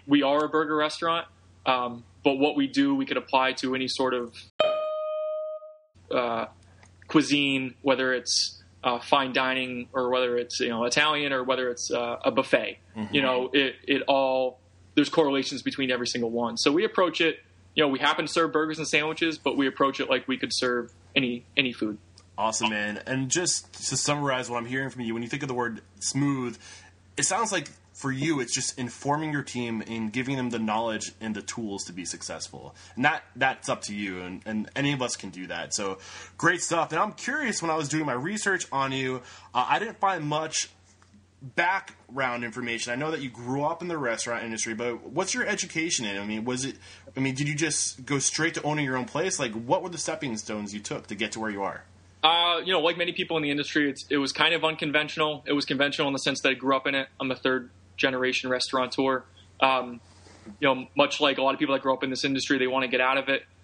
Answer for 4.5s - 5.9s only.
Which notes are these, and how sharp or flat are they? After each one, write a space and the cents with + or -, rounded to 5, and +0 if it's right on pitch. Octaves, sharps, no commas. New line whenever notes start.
D#5 -5